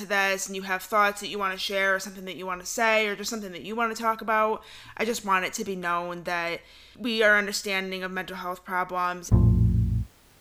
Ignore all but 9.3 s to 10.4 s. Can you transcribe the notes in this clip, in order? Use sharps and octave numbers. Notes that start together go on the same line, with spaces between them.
A#1 F2 A2 F3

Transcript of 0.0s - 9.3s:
this and you have thoughts that you want to share or something that you want to say or just something that you want to talk about, I just want it to be known that we are understanding of mental health problems